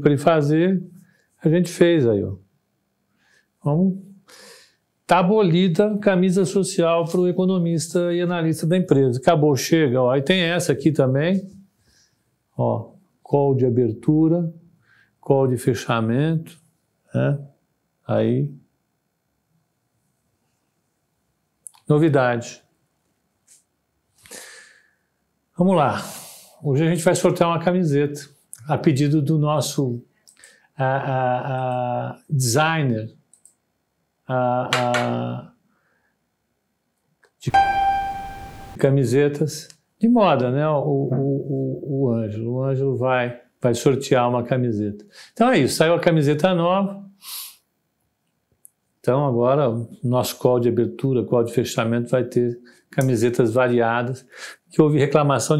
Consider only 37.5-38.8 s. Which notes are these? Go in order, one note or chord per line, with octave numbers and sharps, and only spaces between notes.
G5